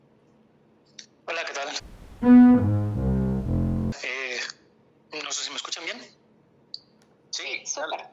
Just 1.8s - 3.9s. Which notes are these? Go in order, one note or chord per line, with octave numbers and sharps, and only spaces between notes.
B3
G#2
C2
F1